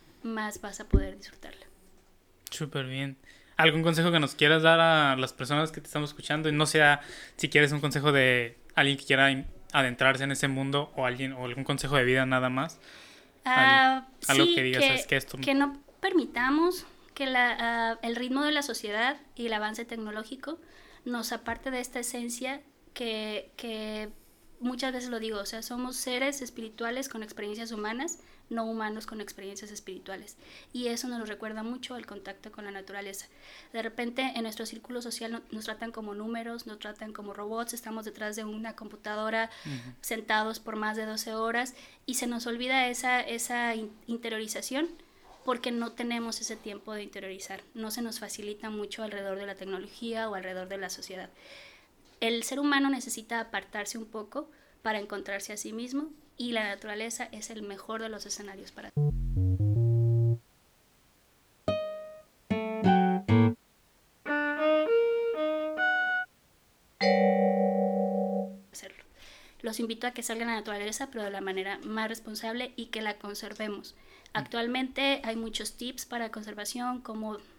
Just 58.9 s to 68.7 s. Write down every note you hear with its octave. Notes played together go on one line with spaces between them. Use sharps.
D3
F1
F#2
G#2
A#2
D#5
A3
F#3 F#4 G5
A2 A#3
D4
D#4
A#4
D#4
F#5
G3 A#4 B4 C#5 D5 F#5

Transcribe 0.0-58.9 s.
más vas a poder disfrutarla. Súper bien. ¿Algún consejo que nos quieras dar a las personas que te estamos escuchando? Y no sea si quieres un consejo de alguien que quiera adentrarse en ese mundo o alguien o algún consejo de vida nada más. Ah, algo que digas que, esto... que no permitamos que la, ah, el ritmo de la sociedad y el avance tecnológico nos aparte de esta esencia que, que muchas veces lo digo, o sea, somos seres espirituales con experiencias humanas, no humanos con experiencias espirituales. Y eso nos lo recuerda mucho el contacto con la naturaleza. De repente en nuestro círculo social nos tratan como números, nos tratan como robots, estamos detrás de una computadora sentados por más de 12 horas y se nos olvida esa, esa interiorización porque no tenemos ese tiempo de interiorizar, no se nos facilita mucho alrededor de la tecnología o alrededor de la sociedad el ser humano necesita apartarse un poco para encontrarse a sí mismo y la naturaleza es el mejor de los escenarios para